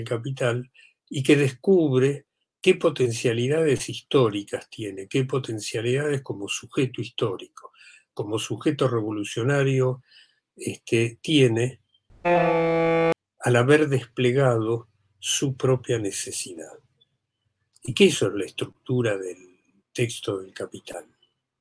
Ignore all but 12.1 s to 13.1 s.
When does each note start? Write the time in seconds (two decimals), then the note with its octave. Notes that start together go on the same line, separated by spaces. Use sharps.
12.25 F3
12.37 E3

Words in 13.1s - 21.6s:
al haber desplegado su propia necesidad. ¿Y qué eso es la estructura del texto del capital,